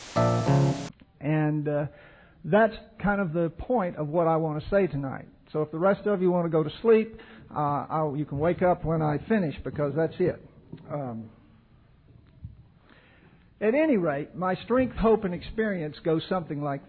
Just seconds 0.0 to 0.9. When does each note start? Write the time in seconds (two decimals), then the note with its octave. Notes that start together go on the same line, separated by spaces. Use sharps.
0.16 A#1 A#2 F3 D5 E5
0.46 C#2 C#3 F3